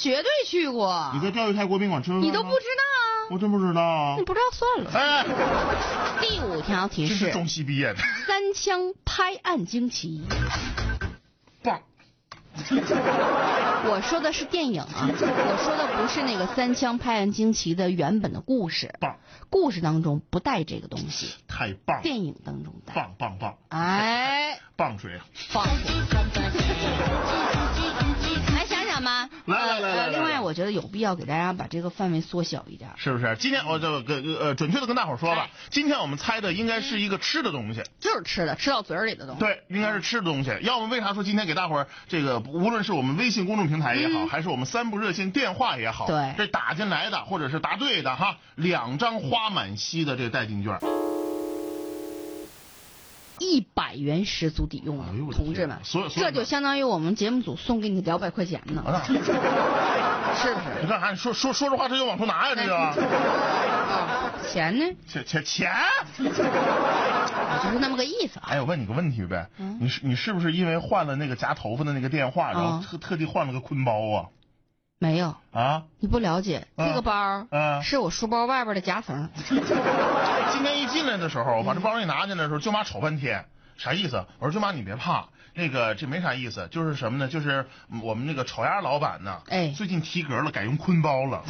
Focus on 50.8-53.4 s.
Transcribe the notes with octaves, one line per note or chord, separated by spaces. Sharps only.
D#4 F4 G#4 A4 C#5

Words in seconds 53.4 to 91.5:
一百元十足抵用啊同志们，所有所有这就相当于我们节目组送给你两百块钱呢，啊， 是不是？你干啥？你说说说这话，他就往出拿呀？这个啊，钱呢？钱钱钱？就是那么个意思啊。哎，我问你个问题呗，嗯你是你是不是因为换了那个夹头发的那个电话，然后啊特特地换了个坤包啊？没有，啊？你不了解，啊这个包儿啊是我书包外边的夹层。今天一进来的时候，我把这包一拿进来的时候，舅妈瞅半天，啥意思？我说舅妈你别怕，那个这没啥意思，就是什么呢？就是嗯我们那个炒鸭老板呢，哎最近提格了，改用坤包了。